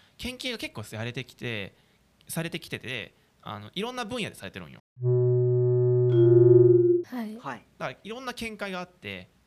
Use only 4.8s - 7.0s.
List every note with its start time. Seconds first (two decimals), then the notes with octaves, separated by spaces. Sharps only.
4.99 B2
6.10 F4 F#4